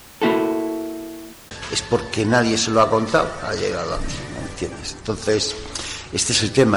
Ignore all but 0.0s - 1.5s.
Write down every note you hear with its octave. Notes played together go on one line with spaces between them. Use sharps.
A#3 E4 F#4 A4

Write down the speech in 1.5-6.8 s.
es porque nadie se lo ha contado, ha llegado a mí, ¿me entiendes? Entonces, este es el tema.